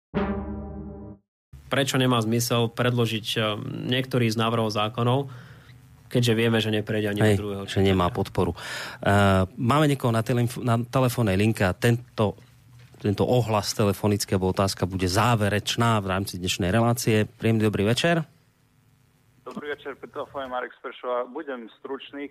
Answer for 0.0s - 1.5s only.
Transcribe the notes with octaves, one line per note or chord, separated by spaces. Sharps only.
A1 D2 G#2 D#3 G3 G#3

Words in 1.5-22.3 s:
prečo nemá zmysel predložiť eh, niektorý z návrhov zákonov, keďže vieme, že neprejde ani Hej, druhého. že nemá podporu. Uh, máme niekoho na, telef- na telefónnej linke a tento, tento ohlas telefonický alebo otázka bude záverečná v rámci dnešnej relácie. Príjemný dobrý večer. Dobrý večer, pri Marek Spršová. Budem stručný.